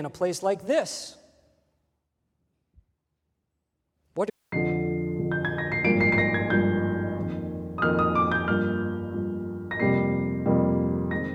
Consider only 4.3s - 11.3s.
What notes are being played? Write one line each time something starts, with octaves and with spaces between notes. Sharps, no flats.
F2 D3 F3 C7
F2 D3 F3
G6
G#6
A#6
C7
G#1 G2 F3 A#3 D7
C7
C7
A#6
G#6
G#1 G2 F3 A#3 G6
F2 D#3 A#3
D#6
F2 D#3 A#3 F6
D#6
D6
G6
G2 F3 A#3 F6
G2 F3 A#3
A#6
F2 C3 G3 A#3 C7
F2 C3 G3 A#3
D#3 G#3 C4 A#6